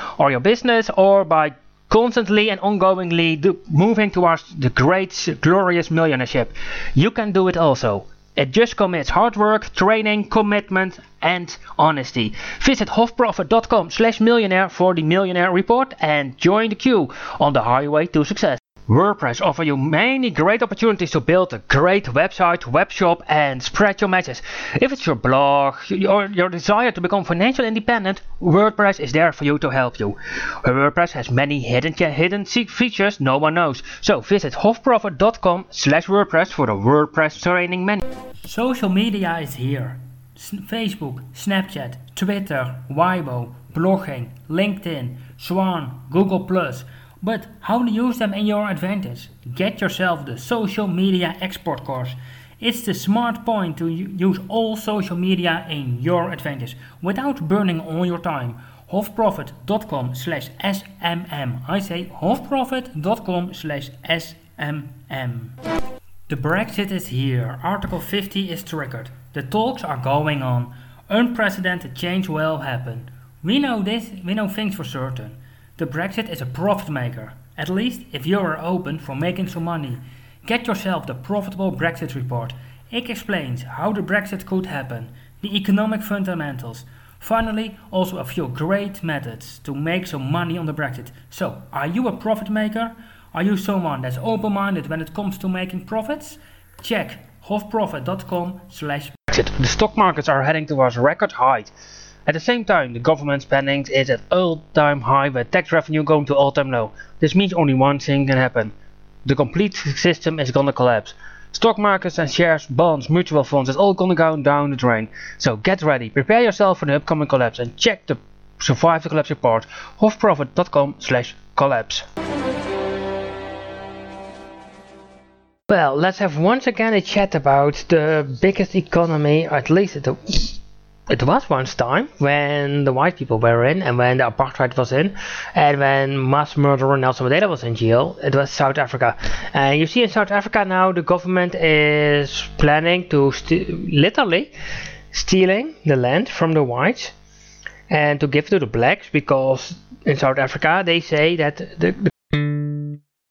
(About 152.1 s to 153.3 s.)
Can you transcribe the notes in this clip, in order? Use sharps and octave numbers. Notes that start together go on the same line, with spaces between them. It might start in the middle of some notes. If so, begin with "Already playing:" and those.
D3